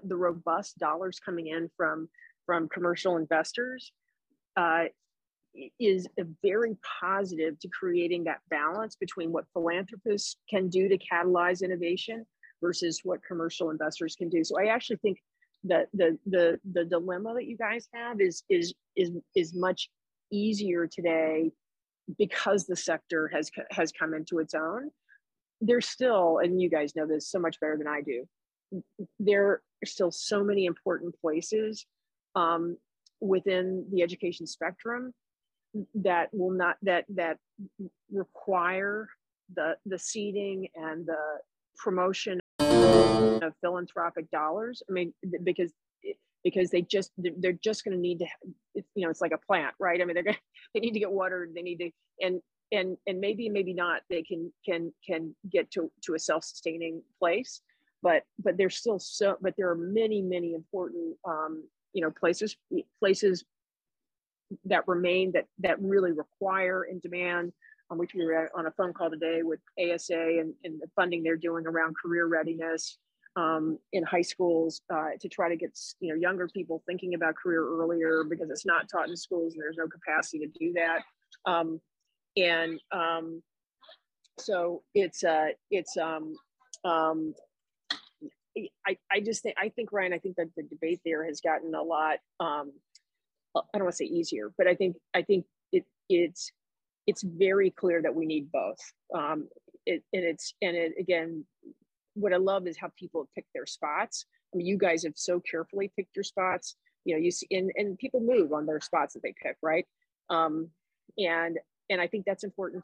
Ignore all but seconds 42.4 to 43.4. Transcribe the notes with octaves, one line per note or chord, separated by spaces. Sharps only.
D3
A#2
A2
A2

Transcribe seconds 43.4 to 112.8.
of philanthropic dollars. I mean because because they just they're just going to need to you know it's like a plant right? I mean they're going to they need to get watered they need to and and and maybe maybe not they can can can get to to a self-sustaining place but but there's still so but there are many many important um, you know places places that remain that that really require and demand um, which we were on a phone call today with ASA and, and the funding they're doing around career readiness um, in high schools uh, to try to get you know younger people thinking about career earlier because it's not taught in schools and there's no capacity to do that. Um, and um, so it's uh, it's um, um, I, I just think I think Ryan I think that the debate there has gotten a lot um, I don't want to say easier but I think I think it it's it's very clear that we need both. Um, it, and it's and it again what I love is how people pick their spots. I mean you guys have so carefully picked your spots. You know you see and, and people move on their spots that they pick right? Um, and and I think that's important